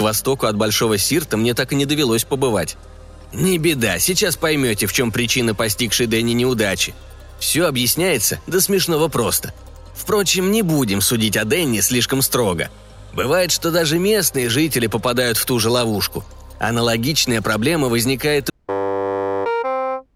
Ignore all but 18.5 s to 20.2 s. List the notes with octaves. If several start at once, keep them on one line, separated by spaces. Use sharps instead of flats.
G2
A#4
C4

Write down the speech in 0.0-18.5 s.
востоку от Большого Сирта мне так и не довелось побывать». «Не беда, сейчас поймете, в чем причина постигшей Дэнни неудачи. Все объясняется до смешного просто. Впрочем, не будем судить о Дэнни слишком строго. Бывает, что даже местные жители попадают в ту же ловушку. Аналогичная проблема возникает